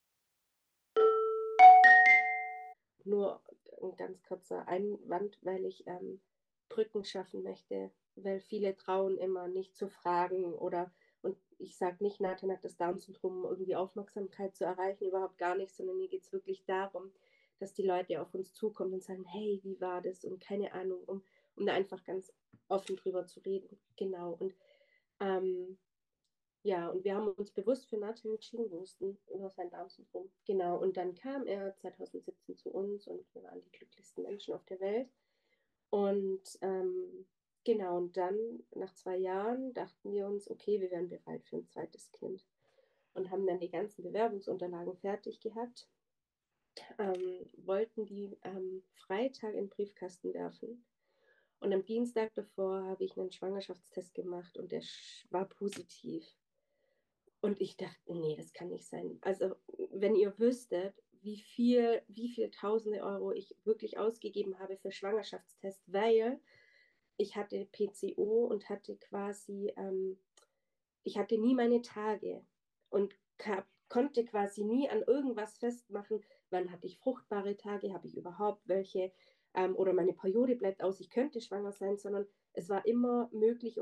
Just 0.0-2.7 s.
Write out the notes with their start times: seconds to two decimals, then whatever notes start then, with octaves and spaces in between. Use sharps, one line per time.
0.96 A4
1.59 F#5
1.84 A#6
2.06 C7